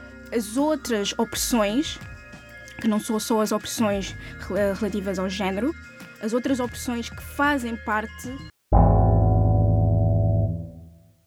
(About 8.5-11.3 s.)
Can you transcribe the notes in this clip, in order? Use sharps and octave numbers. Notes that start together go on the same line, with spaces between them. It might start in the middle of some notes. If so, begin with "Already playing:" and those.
G#1 E2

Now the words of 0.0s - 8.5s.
as outras opressões, que não são só as opressões relativas ao género, as outras opressões que fazem parte